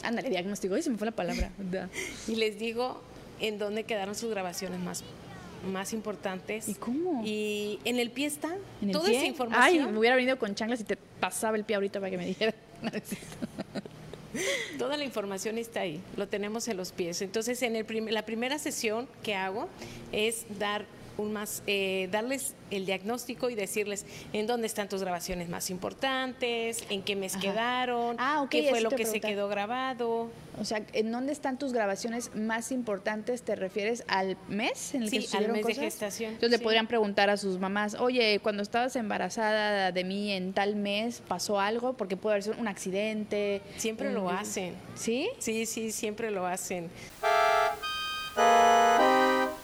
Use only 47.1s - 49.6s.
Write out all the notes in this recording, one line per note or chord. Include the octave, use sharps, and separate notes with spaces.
G#4 A4 E5 F5 G5 D6
D#6 G6
A#3 G#4 A4 B4 D#5 F#6
C4 D#4 G4 G5 B5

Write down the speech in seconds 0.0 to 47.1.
Ándale, diagnóstico, ay, se me fue la palabra. y les digo en dónde quedaron sus grabaciones más más importantes. ¿Y cómo? Y en el pie está toda esa información. Ay, me hubiera venido con chanclas y te pasaba el pie ahorita para que me dijera. Toda la información está ahí, lo tenemos en los pies. Entonces, en el la primera sesión que hago es dar un más, eh, darles el diagnóstico y decirles en dónde están tus grabaciones más importantes, en qué mes quedaron, ah, qué fue lo que se quedó grabado. O sea, ¿en dónde están tus grabaciones más importantes? ¿Te refieres al mes en el sí, que al mes de gestación. Entonces le podrían preguntar a sus mamás, oye, cuando estabas embarazada de mí en tal mes, ¿pasó algo? Porque puede haber un accidente. Siempre lo hacen. ¿Sí? Sí, sí, siempre lo hacen.